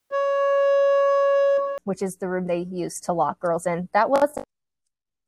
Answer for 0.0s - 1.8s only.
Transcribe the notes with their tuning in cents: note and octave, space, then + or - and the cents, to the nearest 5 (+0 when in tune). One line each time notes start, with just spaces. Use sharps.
C#5 +10